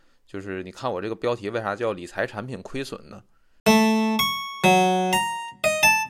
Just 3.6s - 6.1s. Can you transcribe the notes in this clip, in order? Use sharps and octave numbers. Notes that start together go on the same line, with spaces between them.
A3
C#6
F#3
A#5
D#5
A5